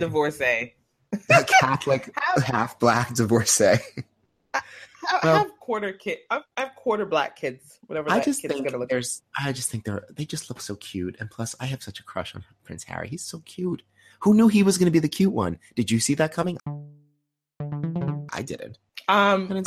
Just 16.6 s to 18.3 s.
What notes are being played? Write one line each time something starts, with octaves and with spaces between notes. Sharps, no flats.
D3
D3
D3
E3
F3
C#3
D3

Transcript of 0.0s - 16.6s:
divorcee. A Catholic, Have, half black divorcee. have, Well- have quarter kid. I have quarter black kids. Whatever I just think gonna look. there's. I just think they're. They just look so cute, and plus, I have such a crush on Prince Harry. He's so cute. Who knew he was going to be the cute one? Did you see that coming?